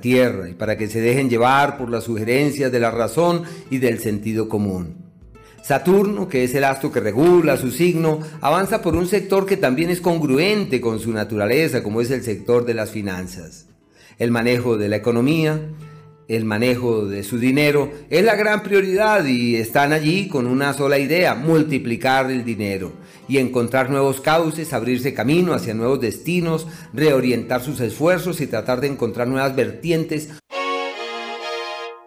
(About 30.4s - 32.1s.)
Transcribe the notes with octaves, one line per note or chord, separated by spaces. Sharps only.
C#4 F#4 A#4 C#5
A#3 F4 G#4 D#5
F4 A#4 D#5 G#5